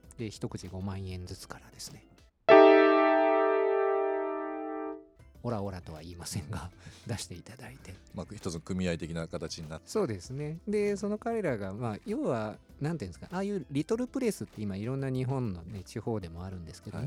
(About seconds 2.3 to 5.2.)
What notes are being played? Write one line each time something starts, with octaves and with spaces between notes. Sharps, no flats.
D#4 G4 A4 E5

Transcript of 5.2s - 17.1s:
オラオラとは言いませんが出していただいて。まあ一つの組合的な形になって。そうですね。でその彼らがまあ要はなんていうんですかああいうリトルプレスって今いろんな日本の、ね、地方でもあるんですけど、はい。